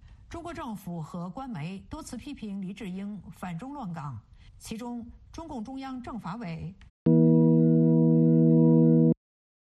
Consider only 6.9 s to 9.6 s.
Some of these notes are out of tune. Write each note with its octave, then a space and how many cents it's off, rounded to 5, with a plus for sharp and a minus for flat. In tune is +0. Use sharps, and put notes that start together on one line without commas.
E3 -20 B3 -45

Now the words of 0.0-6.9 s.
中国政府和官媒多次批评黎智英反中乱港，其中中共中央政法委